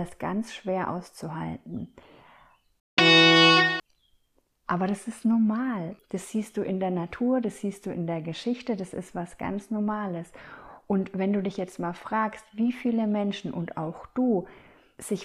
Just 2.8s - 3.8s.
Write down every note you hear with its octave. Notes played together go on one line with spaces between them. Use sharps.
E3 F#4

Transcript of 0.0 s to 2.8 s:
ist ganz schwer auszuhalten.